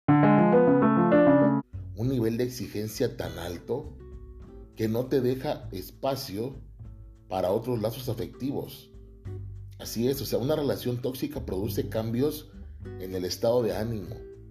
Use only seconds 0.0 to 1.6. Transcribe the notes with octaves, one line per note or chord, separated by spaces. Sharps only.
D3
G#3
F3
B3
C#3
A3
F3
D4
C#3
A3